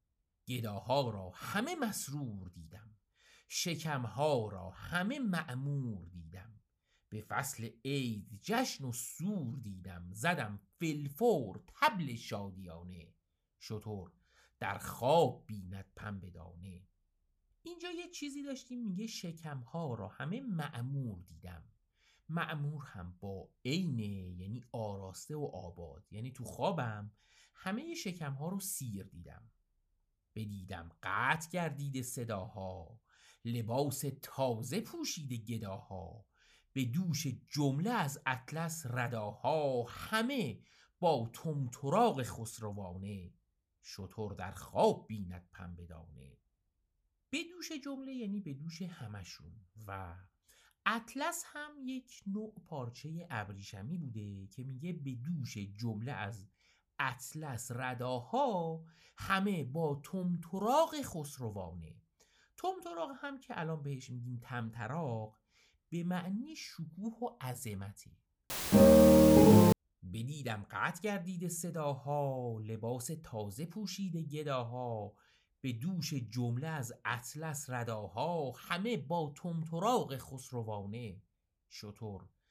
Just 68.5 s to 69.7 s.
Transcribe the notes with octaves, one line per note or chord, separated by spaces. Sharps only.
D#2 D#3 G3
G#4
G#2 F3 A4